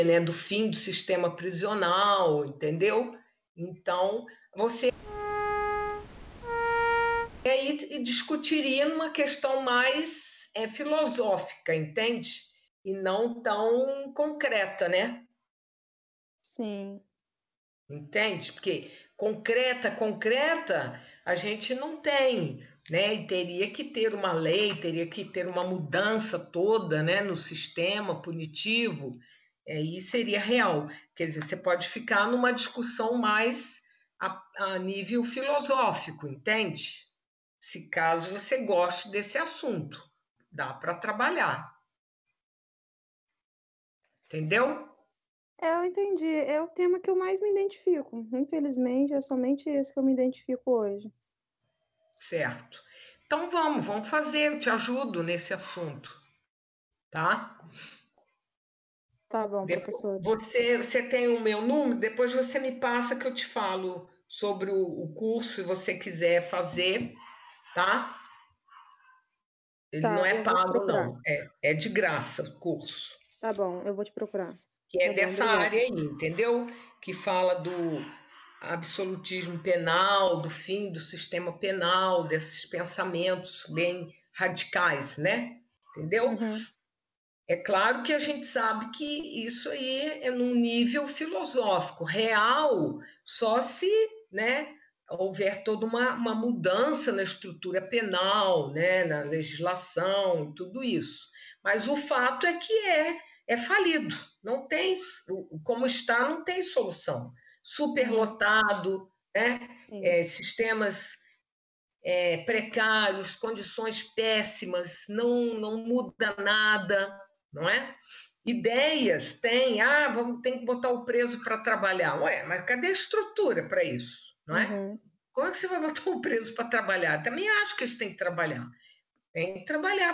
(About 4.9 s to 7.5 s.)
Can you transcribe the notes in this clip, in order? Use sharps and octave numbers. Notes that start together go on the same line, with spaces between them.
G#4
A#4